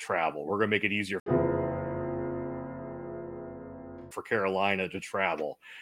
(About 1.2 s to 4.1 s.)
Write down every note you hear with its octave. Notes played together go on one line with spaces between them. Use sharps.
F#1 F2 E3 G#4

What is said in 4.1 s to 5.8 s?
for Carolina to travel.